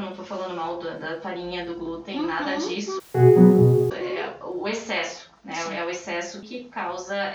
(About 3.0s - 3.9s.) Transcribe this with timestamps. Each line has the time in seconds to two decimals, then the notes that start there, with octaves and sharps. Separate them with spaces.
3.14 B2 F#4 G#4
3.36 F#3 B3
3.58 B2